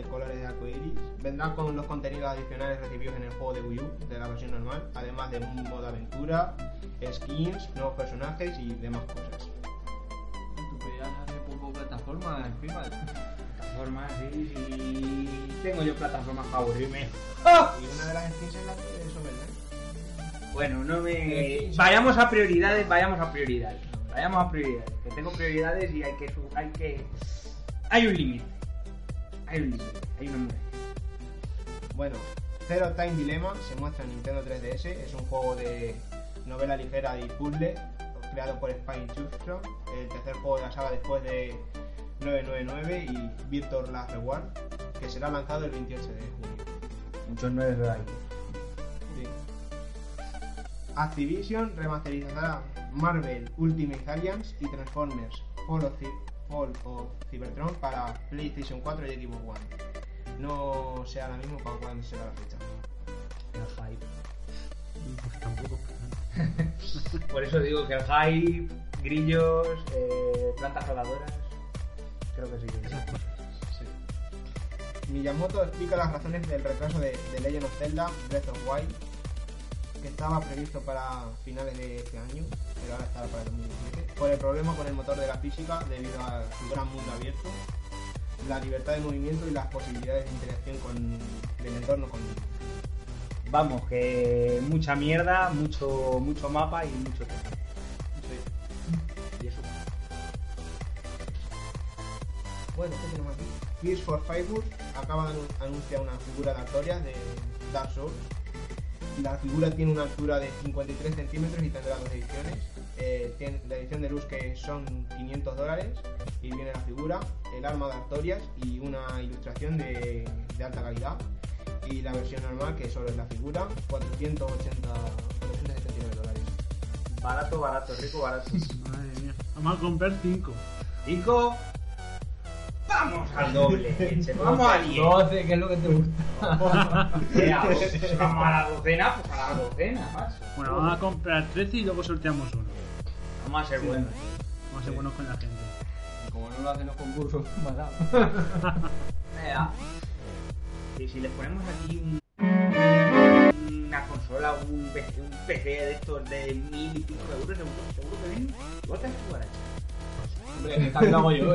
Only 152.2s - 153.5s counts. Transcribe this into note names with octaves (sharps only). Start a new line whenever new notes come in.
F#3 G#3
E3 D#4 D5
G#3 C4 D4 F#4 G#4 D5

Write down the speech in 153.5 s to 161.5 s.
una consola, un PC, un PC de estos de mil y pico de euros, seguro, seguro que ven. Igual te jugar Hombre, vez lo hago yo,